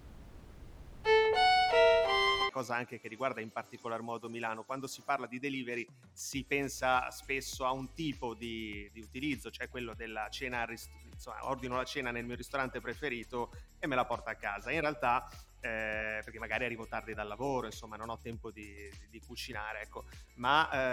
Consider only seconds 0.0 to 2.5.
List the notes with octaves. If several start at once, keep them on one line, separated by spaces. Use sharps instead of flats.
A4
F#5
A#4 E5
G4 C6